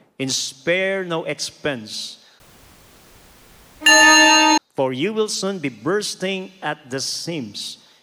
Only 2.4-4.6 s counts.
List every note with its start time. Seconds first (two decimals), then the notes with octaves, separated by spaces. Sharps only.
3.86 D#4 A5 A6 F7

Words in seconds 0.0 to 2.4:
and spare no expense,